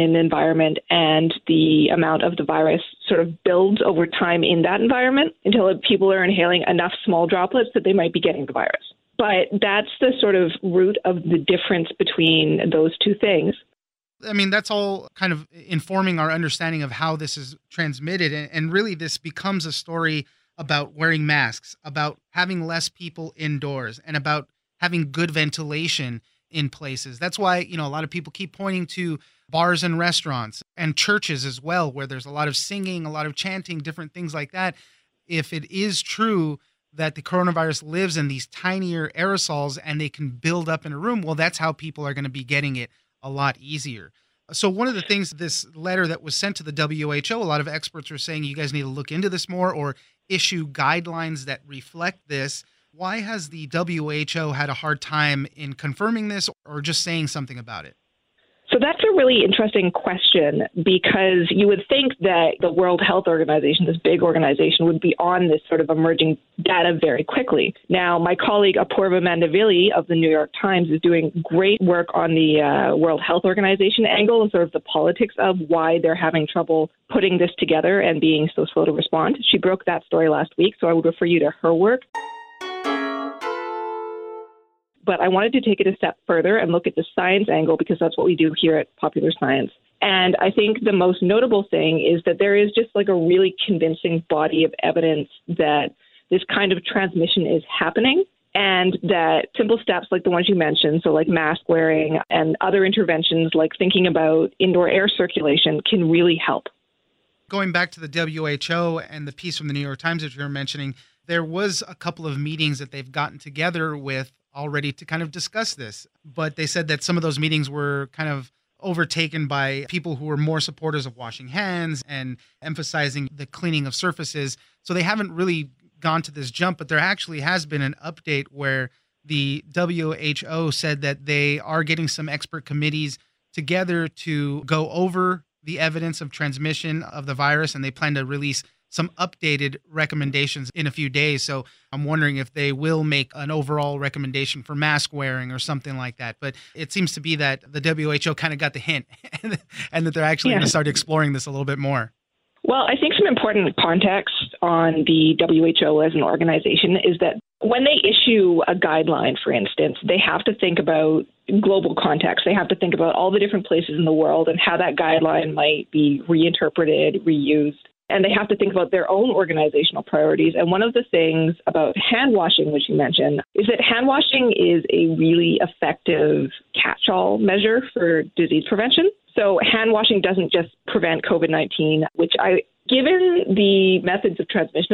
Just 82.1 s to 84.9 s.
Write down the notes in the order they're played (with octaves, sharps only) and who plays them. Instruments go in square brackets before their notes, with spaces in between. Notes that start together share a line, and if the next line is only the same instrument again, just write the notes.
[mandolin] A#5
F#4
A#3 C#4 G#4 E5
F4 A4 B4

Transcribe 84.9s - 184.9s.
But I wanted to take it a step further and look at the science angle because that's what we do here at Popular Science. And I think the most notable thing is that there is just like a really convincing body of evidence that this kind of transmission is happening and that simple steps like the ones you mentioned, so like mask wearing and other interventions like thinking about indoor air circulation can really help. Going back to the WHO and the piece from the New York Times that you were mentioning, there was a couple of meetings that they've gotten together with already to kind of discuss this. But they said that some of those meetings were kind of overtaken by people who were more supporters of washing hands and emphasizing the cleaning of surfaces. So they haven't really gone to this jump, but there actually has been an update where the WHO said that they are getting some expert committees together to go over the evidence of transmission of the virus and they plan to release some updated recommendations in a few days. So I'm wondering if they will make an overall recommendation for mask wearing or something like that. But it seems to be that the WHO kind of got the hint and that they're actually yeah. going to start exploring this a little bit more. Well, I think some important context on the WHO as an organization is that when they issue a guideline, for instance, they have to think about global context. They have to think about all the different places in the world and how that guideline might be reinterpreted, reused and they have to think about their own organizational priorities. And one of the things about hand washing, which you mentioned, is that hand washing is a really effective catch all measure for disease prevention. So, hand washing doesn't just prevent COVID 19, which I Given the methods of transmission